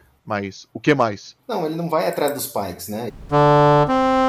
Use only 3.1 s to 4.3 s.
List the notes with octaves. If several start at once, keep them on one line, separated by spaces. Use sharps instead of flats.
D3
C4